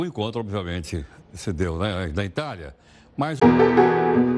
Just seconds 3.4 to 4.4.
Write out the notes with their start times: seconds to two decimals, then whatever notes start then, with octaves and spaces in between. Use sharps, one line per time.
3.41 E2 B2 G#4 A#4
3.59 G4 A4
3.77 F#4 G#4
4.15 B2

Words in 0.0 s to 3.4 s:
encontro, obviamente, se deu né, na Itália, mas